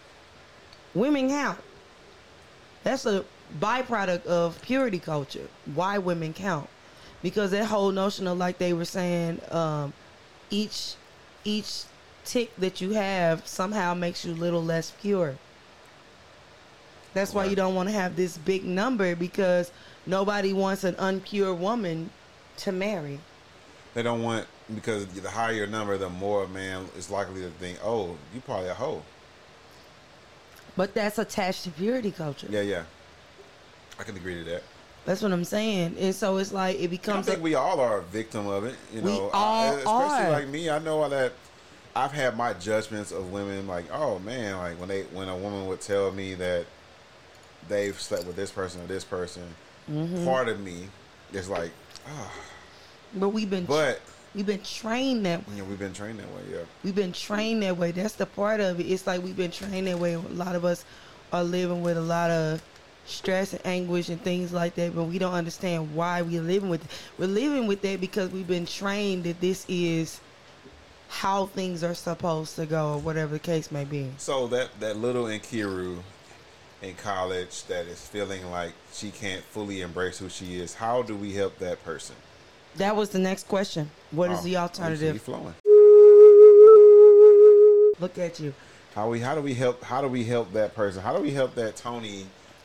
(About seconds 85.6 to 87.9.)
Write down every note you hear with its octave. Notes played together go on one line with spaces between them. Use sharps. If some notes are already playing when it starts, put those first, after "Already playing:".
G#4
A4
G#4